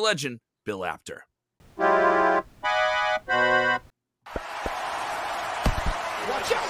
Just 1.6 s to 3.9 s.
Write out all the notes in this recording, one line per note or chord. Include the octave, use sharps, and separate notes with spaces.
F#3 G#3 E4 F4 G4
D#5 F#5 G#5 B5 D6
B2 F#4 C5 B5